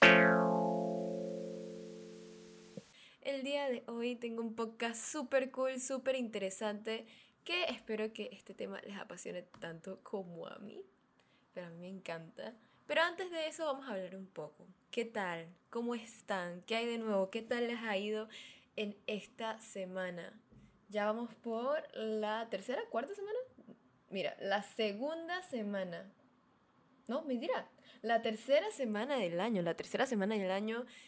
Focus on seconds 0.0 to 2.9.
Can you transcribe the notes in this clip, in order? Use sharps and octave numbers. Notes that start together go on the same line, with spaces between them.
F3 A3 C#4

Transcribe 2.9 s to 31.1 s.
El día de hoy tengo un podcast súper cool, súper interesante, que espero que este tema les apasione tanto como a mí, pero a mí me encanta. Pero antes de eso vamos a hablar un poco. ¿Qué tal? ¿Cómo están? ¿Qué hay de nuevo? ¿Qué tal les ha ido en esta semana? Ya vamos por la tercera, cuarta semana. Mira, la segunda semana. No, mentira. La tercera semana del año. La tercera semana del año.